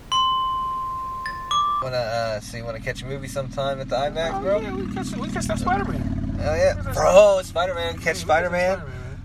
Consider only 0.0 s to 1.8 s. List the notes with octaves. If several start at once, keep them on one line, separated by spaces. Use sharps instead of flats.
C6
A6
D6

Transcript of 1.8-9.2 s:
wanna, uh, so you wanna catch a movie sometime at the IMAX, Oh, bro? yeah, we catch, we catch that Spider Man. Oh yeah, bro, Spider Man, catch Spider Man.